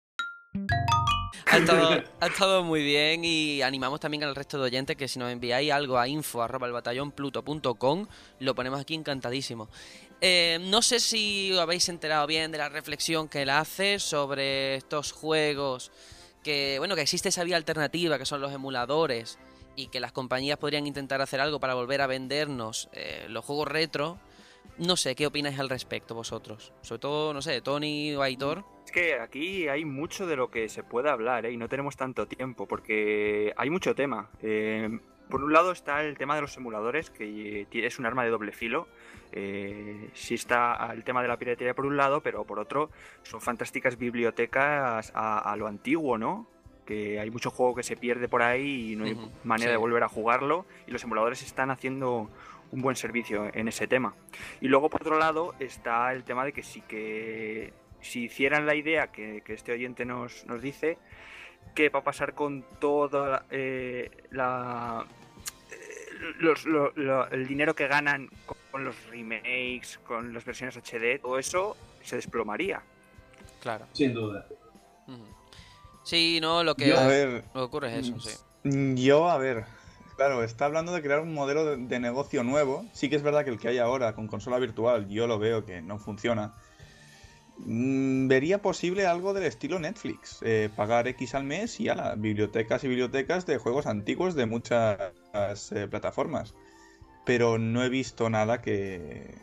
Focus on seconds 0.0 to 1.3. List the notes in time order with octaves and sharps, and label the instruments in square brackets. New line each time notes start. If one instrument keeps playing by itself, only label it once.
[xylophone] F6
[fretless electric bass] G3
[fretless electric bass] F#2 A#2 C#3 [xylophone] F5 G#6
[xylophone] A#5 D#6
[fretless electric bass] F#1 [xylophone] D6 D#7 F#7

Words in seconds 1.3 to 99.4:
Ha estado, ha estado muy bien y animamos también al resto de oyentes que si nos enviáis algo a info arroba el batallón pluto.com, lo ponemos aquí encantadísimo. Eh, no sé si os habéis enterado bien de la reflexión que él hace sobre estos juegos que, bueno, que existe esa vía alternativa que son los emuladores y que las compañías podrían intentar hacer algo para volver a vendernos eh, los juegos retro. No sé, ¿qué opináis al respecto vosotros? Sobre todo, no sé, Tony o Aitor. Es que aquí hay mucho de lo que se puede hablar ¿eh? y no tenemos tanto tiempo porque hay mucho tema. Eh, Por un lado está el tema de los emuladores, que es un arma de doble filo. Eh, sí está el tema de la piratería por un lado, pero por otro son fantásticas bibliotecas a, lo antiguo, ¿no? Que hay mucho juego que se pierde por ahí y no hay manera de volver a jugarlo. Y los emuladores están haciendo un buen servicio en ese tema. Y luego por otro lado está el tema de que sí que si hicieran la idea que, este oyente nos, nos dice, qué va a pasar con todo eh, la, eh, el dinero que ganan con los remakes, con las versiones HD, todo eso se desplomaría. Claro. Sin duda. Sí, no, lo que, ocurre es eso, mm, sí. Yo, a ver, claro, está hablando de crear un modelo de, negocio nuevo. Sí que es verdad que el que hay ahora con consola virtual, yo lo veo que no funciona. Mm, vería posible algo del estilo Netflix. Eh, pagar X al mes y a las bibliotecas y bibliotecas de juegos antiguos de muchas eh, plataformas. Pero no he visto nada que...